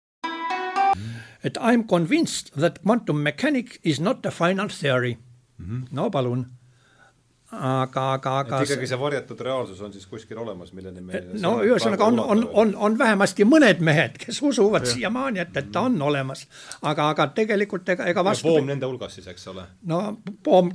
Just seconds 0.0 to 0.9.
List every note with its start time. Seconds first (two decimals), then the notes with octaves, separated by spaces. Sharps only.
0.24 E4
0.50 F#4
0.76 G4